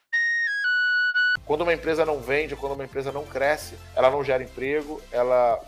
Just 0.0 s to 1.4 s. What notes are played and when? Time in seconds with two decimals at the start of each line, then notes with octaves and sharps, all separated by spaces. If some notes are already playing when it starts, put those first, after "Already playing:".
0.13 A#6
0.47 G#6
0.64 F#6
1.14 F#6